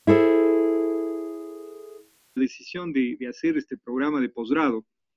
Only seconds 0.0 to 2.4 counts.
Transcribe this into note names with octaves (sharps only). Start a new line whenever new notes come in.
E4 G#4 A4 C5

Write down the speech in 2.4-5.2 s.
decisión de, hacer este programa de posgrado,